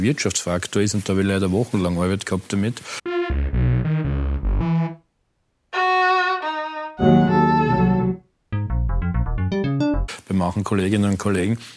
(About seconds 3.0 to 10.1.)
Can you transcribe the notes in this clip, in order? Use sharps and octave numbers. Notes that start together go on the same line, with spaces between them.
F4
C#2
B1
D#3
C#2
G1
E3
F#4
D#4
D#2 F#3 G#3 F#5
D#2 A4
C2 F#3
G#2
A#1
F1
F2
A#1
D#1
F#2
G3
C#3
D4
F1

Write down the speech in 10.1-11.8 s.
bei manchen Kollegen, Kolleginnen und Kollegen,